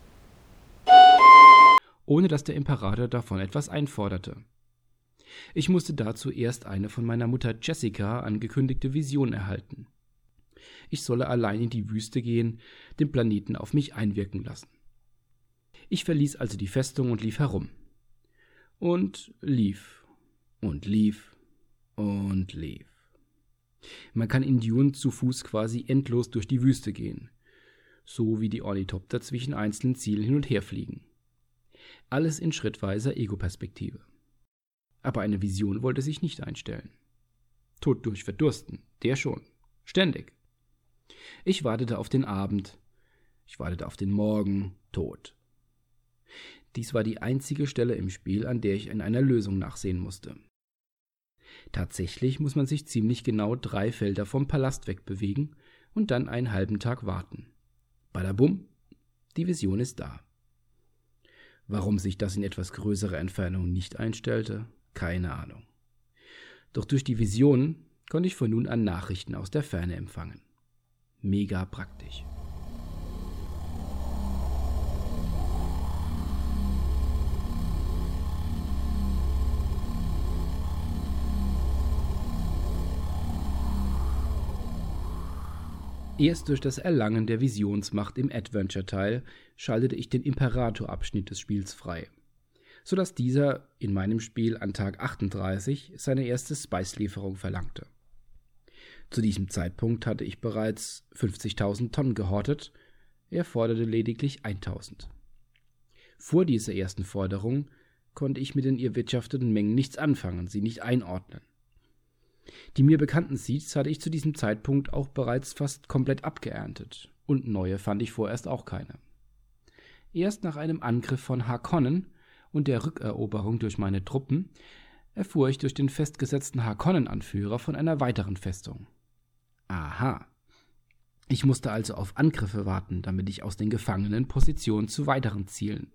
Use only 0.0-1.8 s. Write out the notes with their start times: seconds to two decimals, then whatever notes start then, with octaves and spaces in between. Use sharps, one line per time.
0.89 F#5
1.21 C6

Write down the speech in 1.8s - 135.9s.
ohne dass der Imperator davon etwas einforderte. Ich musste dazu erst eine von meiner Mutter Jessica angekündigte Vision erhalten ich solle allein in die Wüste gehen, den Planeten auf mich einwirken lassen. Ich verließ also die Festung und lief herum. Und lief. Und lief. Und lief. Man kann in Dune zu Fuß quasi endlos durch die Wüste gehen. So wie die Ornithopter zwischen einzelnen Zielen hin und her fliegen. Alles in schrittweiser Ego-Perspektive. Aber eine Vision wollte sich nicht einstellen. Tod durch Verdursten, der schon. Ständig. Ich wartete auf den Abend, ich wartete auf den Morgen, tot. Dies war die einzige Stelle im Spiel, an der ich in einer Lösung nachsehen musste. Tatsächlich muss man sich ziemlich genau drei Felder vom Palast wegbewegen und dann einen halben Tag warten. Badabum, die Vision ist da. Warum sich das in etwas größerer Entfernung nicht einstellte, keine Ahnung. Doch durch die Vision konnte ich von nun an Nachrichten aus der Ferne empfangen mega praktisch. Erst durch das Erlangen der Visionsmacht im Adventure-Teil schaltete ich den Imperator-Abschnitt des Spiels frei, sodass dieser in meinem Spiel an Tag 38 seine erste Spice-Lieferung verlangte. Zu diesem Zeitpunkt hatte ich bereits 50.000 Tonnen gehortet, er forderte lediglich 1000. Vor dieser ersten Forderung konnte ich mit den ihr wirtschafteten Mengen nichts anfangen, sie nicht einordnen. Die mir bekannten Seeds hatte ich zu diesem Zeitpunkt auch bereits fast komplett abgeerntet, und neue fand ich vorerst auch keine. Erst nach einem Angriff von Harkonnen und der Rückeroberung durch meine Truppen erfuhr ich durch den festgesetzten Harkonnen-Anführer von einer weiteren Festung. Aha. Ich musste also auf Angriffe warten, damit ich aus den Gefangenen Positionen zu weiteren Zielen